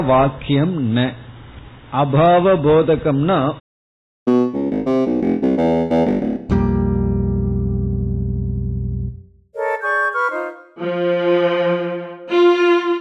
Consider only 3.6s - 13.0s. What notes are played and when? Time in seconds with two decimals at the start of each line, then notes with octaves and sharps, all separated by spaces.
4.27 B2
4.53 C#2
4.71 G#1
4.86 C3
5.06 B1
5.22 F1
5.42 C2
5.57 E2
5.90 E2
6.06 G1
6.21 D1
6.50 B1 F2 G3 A#3
9.53 A4 A#4 C#5 D#5
9.81 G#4 D5 C#6 G6
10.13 B4 C#6 F6
10.30 D#4 F4 C5
10.80 F3
12.30 F4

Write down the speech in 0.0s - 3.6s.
வாக்கியம் ந. அபாவ போதகம்னா